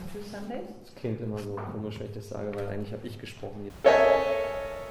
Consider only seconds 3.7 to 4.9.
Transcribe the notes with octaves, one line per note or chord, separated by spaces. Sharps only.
A4 A#4 C#5 D#5 E5 G#5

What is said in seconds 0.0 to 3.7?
two Sundays. Das klingt immer so komisch, wenn ich das sage, weil eigentlich habe ich gesprochen die